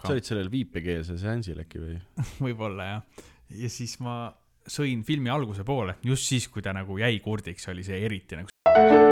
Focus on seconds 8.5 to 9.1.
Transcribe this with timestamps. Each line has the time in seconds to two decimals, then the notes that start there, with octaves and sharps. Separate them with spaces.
8.66 E5
8.75 A3 F#5
8.90 D4 A4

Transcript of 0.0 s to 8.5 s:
sa olid sellel viipekeelsel seansil äkki või võib-olla jah. ja siis ma sõin filmi alguse poole, just siis, kui ta nagu jäi kurdiks, oli see eriti nagu